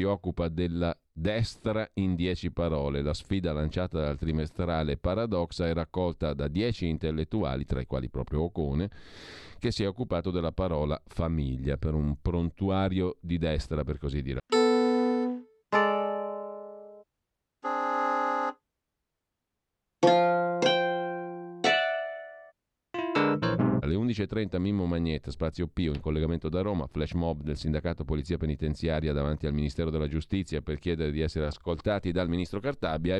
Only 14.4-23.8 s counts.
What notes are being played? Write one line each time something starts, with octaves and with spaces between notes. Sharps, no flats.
B3 A4
G#3 A4 D5
C4 D4 G#4
F3 F4
C5 G5
D5 E5 F#5
E4 F4
D3 G#3 D4 A#4 B4 E6
A#1 E3 A#4 C5 C#5
B1 G#2 C3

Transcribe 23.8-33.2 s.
Alle 11.30 Mimmo Magnetta, Spazio Pio, in collegamento da Roma, flash mob del sindacato Polizia Penitenziaria davanti al Ministero della Giustizia per chiedere di essere ascoltati dal ministro Cartabia e